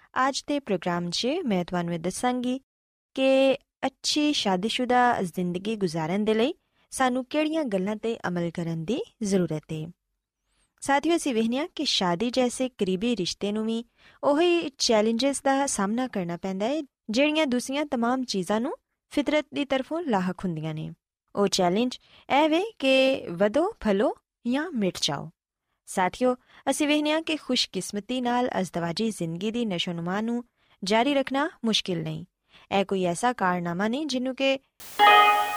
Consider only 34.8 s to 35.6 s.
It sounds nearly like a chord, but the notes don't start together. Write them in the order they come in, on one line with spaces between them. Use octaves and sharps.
G#4 A#5 D#5 F#5